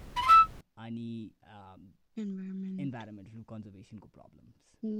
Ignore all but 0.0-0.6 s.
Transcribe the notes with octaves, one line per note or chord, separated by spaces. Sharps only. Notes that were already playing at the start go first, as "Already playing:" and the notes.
B5
C6
E6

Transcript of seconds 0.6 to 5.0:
अनि इन्भाइरोमेन्टल कन्जर्भेसनको प्रब्लम्स